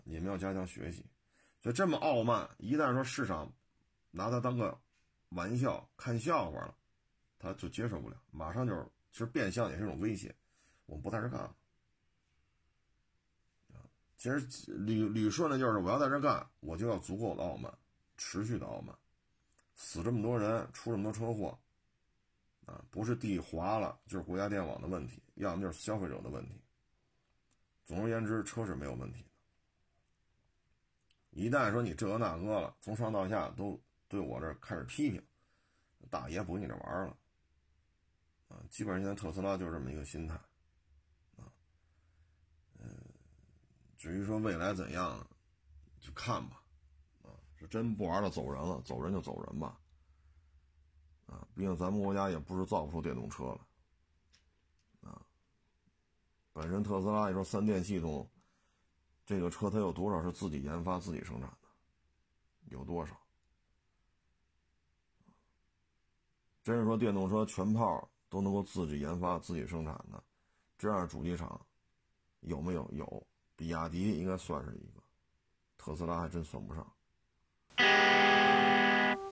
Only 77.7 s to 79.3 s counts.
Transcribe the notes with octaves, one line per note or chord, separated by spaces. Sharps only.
G#3 B3 G4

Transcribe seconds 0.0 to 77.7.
你们要加强学习。就这么傲慢，一旦说市场拿它当个玩笑看笑话了，他就接受不了，马上就是，其实变相也是一种威胁。我们不在这干了啊！其实捋捋顺的就是，我要在这干，我就要足够的傲慢，持续的傲慢。死这么多人，出这么多车祸，啊，不是地滑了，就是国家电网的问题，要么就是消费者的问题。总而言之，车是没有问题的。一旦说你这个那个了，从上到下都对我这开始批评，大爷不跟你这玩了。啊，基本上现在特斯拉就是这么一个心态。啊，嗯，至于说未来怎样，就看吧。是真不玩了，走人了，走人就走人吧。啊，毕竟咱们国家也不是造不出电动车了。啊，本身特斯拉你说三电系统，这个车它有多少是自己研发、自己生产的？有多少？真是说电动车全炮都能够自己研发、自己生产的，这样主机厂有没有？有，比亚迪应该算是一个，特斯拉还真算不上，